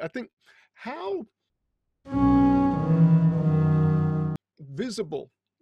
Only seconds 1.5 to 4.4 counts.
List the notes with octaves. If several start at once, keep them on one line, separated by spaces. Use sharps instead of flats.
B1 C#4
D#3 E3
F#2 D#3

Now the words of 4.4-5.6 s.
visible